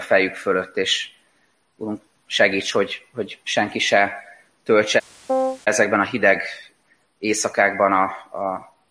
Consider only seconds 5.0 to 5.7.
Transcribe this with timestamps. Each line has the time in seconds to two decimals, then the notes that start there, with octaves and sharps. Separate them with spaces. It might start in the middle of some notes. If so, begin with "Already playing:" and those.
5.30 C4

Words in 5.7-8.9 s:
ezekben a hideg éjszakákban a, a,